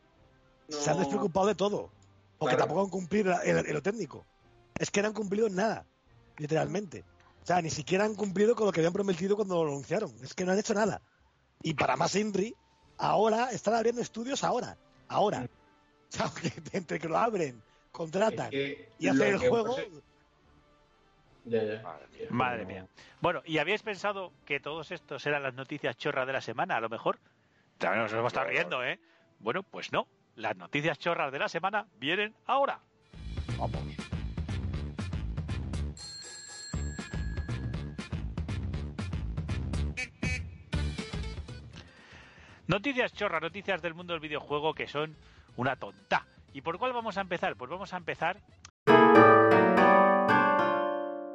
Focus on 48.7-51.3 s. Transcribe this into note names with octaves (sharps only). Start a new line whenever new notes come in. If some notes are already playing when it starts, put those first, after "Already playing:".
A3 A#3 E4 G#4
A2 G4 D5
F#3 A#3 E5
G3 B3 C#5 D5
D4 C5 C#5
F4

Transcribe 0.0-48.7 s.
se han despreocupado de todo. Porque Claro. tampoco han cumplido en, lo técnico. Es que no han cumplido nada, literalmente. O sea, ni siquiera han cumplido con lo que habían prometido cuando lo anunciaron. Es que no han hecho nada. Y para más Inri, ahora están abriendo estudios ahora. Ahora. O sea, entre que lo abren, contratan Es que y hacen el juego. pasa- Ya, ya. Madre mía. Madre No. mía. Bueno, ¿y habíais pensado que todos estos eran las noticias chorras de la semana? A lo mejor. También nos hemos estado riendo, ¿eh? Bueno, pues no. Las noticias chorras de la semana vienen ahora. Vamos. Noticias chorras, noticias del mundo del videojuego que son una tonta. ¿Y por cuál vamos a empezar? Pues vamos a empezar.